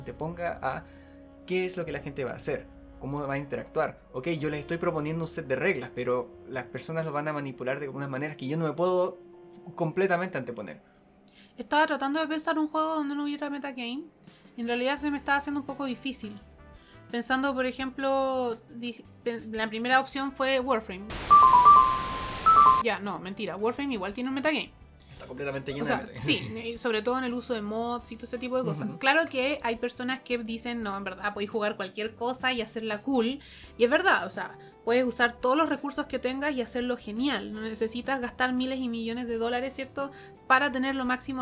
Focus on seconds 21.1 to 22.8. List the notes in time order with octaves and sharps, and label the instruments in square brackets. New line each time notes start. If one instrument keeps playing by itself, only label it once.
[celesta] D6
C6
B5
D6
C6
E6
D6
C6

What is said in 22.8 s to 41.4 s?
Ya, no, mentira. Warframe igual tiene un metagame. Está completamente lleno O sea, de... sí, sobre todo en el uso de mods y todo ese tipo de cosas. Claro que hay personas que dicen, no, en verdad, podéis jugar cualquier cosa y hacerla cool. Y es verdad, o sea, puedes usar todos los recursos que tengas y hacerlo genial. No necesitas gastar miles y millones de dólares, ¿cierto? Para tener lo máximo